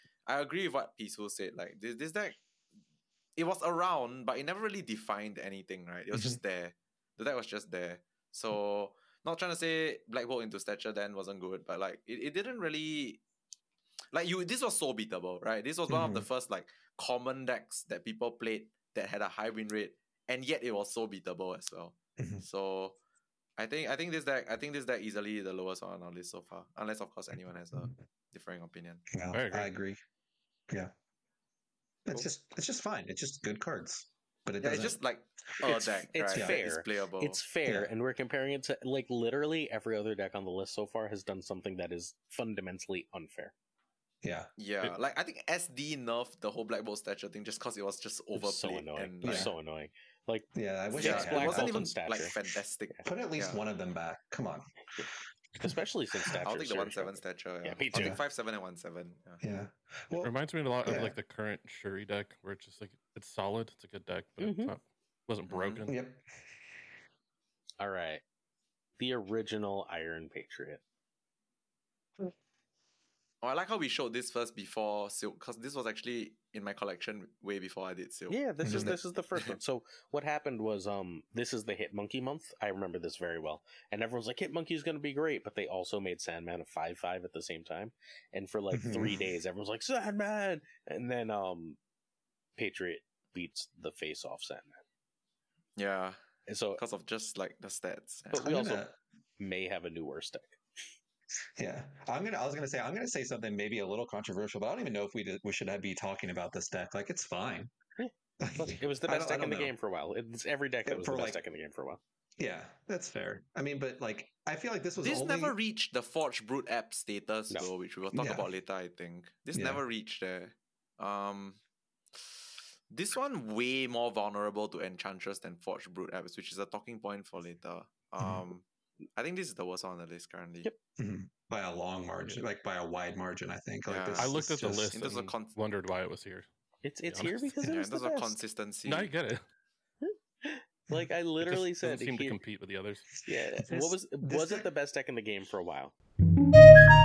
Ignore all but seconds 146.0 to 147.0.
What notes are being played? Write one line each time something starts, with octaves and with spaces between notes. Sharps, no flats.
F#2 E3
C#4 D4
G#1 A2 D3 D#5
G#6
A#5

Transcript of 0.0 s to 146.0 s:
I agree with what Peaceful said. Like this this deck, it was around, but it never really defined anything. Right? It was just mm-hmm. there. The deck was just there. So not trying to say Black Bolt into stature then wasn't good, but like it, it didn't really like you this was so beatable, right? This was one of the first like common decks that people played that had a high win rate, and yet it was so beatable as well. Mhm. So I think I think this deck I think this deck easily the lowest on our list so far. Unless of course anyone has a differing opinion. Yeah, I agree. I agree. Yeah. It's Cool. just it's just fine. It's just good cards. But it Yeah, doesn't it's just like a It's- deck. it's right? fair. It's playable. It's fair, Yeah. and we're comparing it to like literally every other deck on the list so far has done something that is fundamentally unfair. yeah. yeah, It- like I think SD nerfed the whole Black Bolt stature thing just because it was just It was so annoying. and It was like, so annoying. Like Yeah. I wish Yeah, I yeah, had Black it wasn't even and stature. like fantastic. put at least Yeah. one of them back. Come on. especially since stature. I'll take the one seven stature. Yeah, Yeah, me I'll too. take five seven and one seven. Yeah. Yeah. Well, Reminds me a lot Yeah. of like the current Shuri deck, where it's just like it's solid, it's a good deck, but Mhm. it's not wasn't Mhm. broken. yep. All right, the original Iron Patriot. Oh, I like how we showed this first before Silk, because this was actually in my collection way before I did Silk. Yeah, this is this is the first one. So what happened was, um, this is the Hit Monkey month. I remember this very well, and everyone's like, "Hit Monkey is going to be great," but they also made Sandman a five five at the same time, and for like three days, everyone's like, "Sandman," and then um, Patriot beats the face off Sandman. Yeah, And so because of just like the stats. But we I'm also- gonna- may have a new worst deck. Yeah, I'm gonna. I was gonna say I'm gonna say something maybe a little controversial, but I don't even know if we did, we should be talking about this deck. Like it's fine. Yeah. Like, It was the best deck in the know. game for a while. It's every deck that was for, the best like- deck in the game for a while. Yeah, that's fair. I mean, but like I feel like this was This only never reached the Forge Brute app status No. though, which we will talk Yeah. about later. I think this Yeah. never reached there. Um, this one way more vulnerable to Enchantress than Forge Brute apps, which is a talking point for later. Um, I think this is the worst one on the list currently. Yep. Mhm. by a long margin, like by a wide margin. I think. Like Yeah. this I looked at the just- list In terms and con- wondered why it was here. It's it's here honest. because it Yeah, was in the terms of best. consistency. No, I get it. like I It literally just said, doesn't seem to compete with the others. yeah. This- what was was it the best deck in the game for a while?